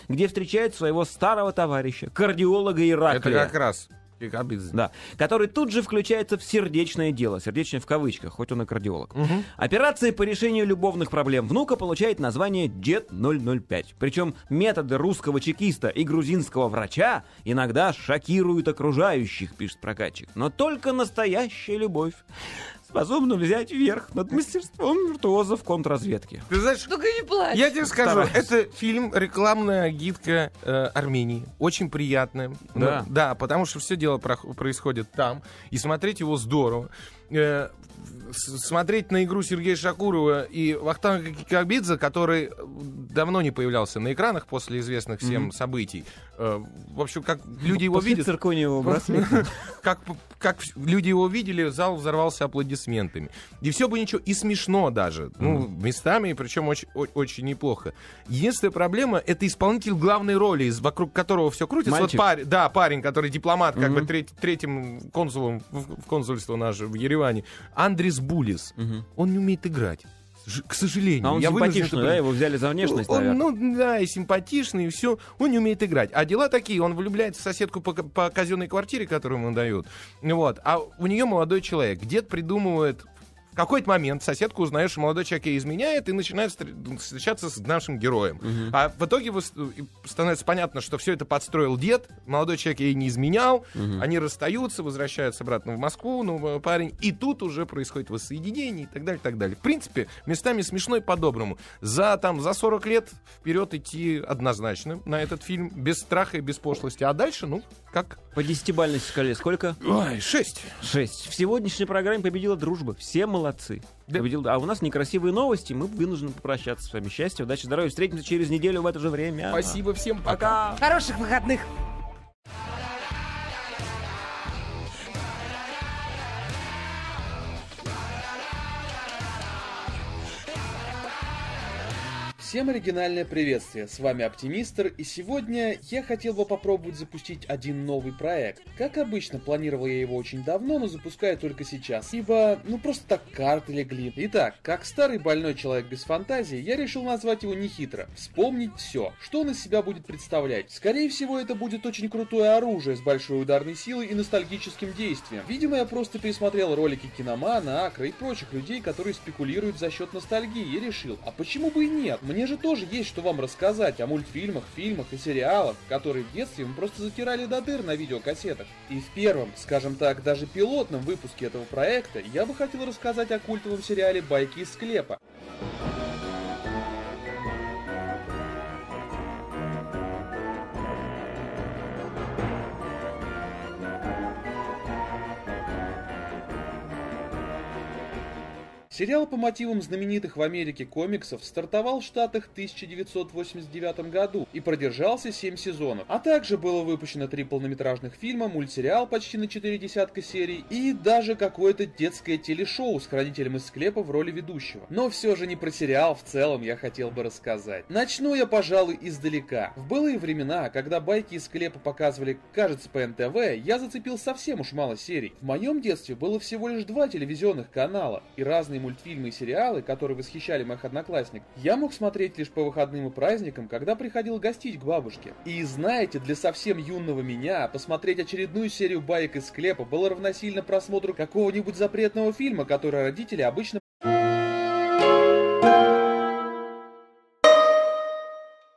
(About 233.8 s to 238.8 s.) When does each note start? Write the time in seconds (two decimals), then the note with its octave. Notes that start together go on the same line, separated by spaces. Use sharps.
234.04 A#2 F4 E5
234.99 G#3 G#4 C#5
235.62 A#3 E4 F4 G5
237.44 D#5